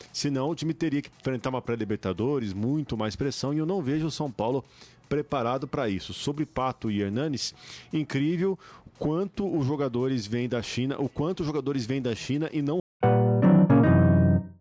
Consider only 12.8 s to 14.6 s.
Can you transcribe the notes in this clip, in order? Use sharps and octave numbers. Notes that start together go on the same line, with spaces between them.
A#2 G3 B4 F#5
D#3 E3 F#3 C4 D4
A#2 C#3 A#3 C#4
F#2 C3 E3 D#4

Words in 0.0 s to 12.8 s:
Senão o time teria que enfrentar uma pré-Libertadores, muito mais pressão e eu não vejo o São Paulo preparado para isso. Sobre Pato e Hernanes, incrível quanto os jogadores vêm da China, o quanto os jogadores vêm da China e não